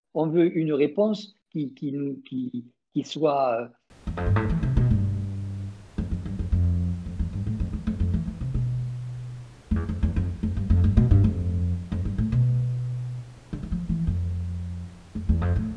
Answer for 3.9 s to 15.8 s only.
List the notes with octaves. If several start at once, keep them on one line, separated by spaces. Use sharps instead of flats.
E2
F2
G2
A2
E3
C3
B2
G2
F2
F2
G2
F2
F2
F2
E2
G2
A2
F2
E2
F2
F2
E3
E3
C3
B2
F2
E2
F2
E2
F2
F2
G2
F2
G2
B2
G2
F2
F2
G2
A2
B2
D3
E3
F3
E3
F2
F2
E2
F2
A2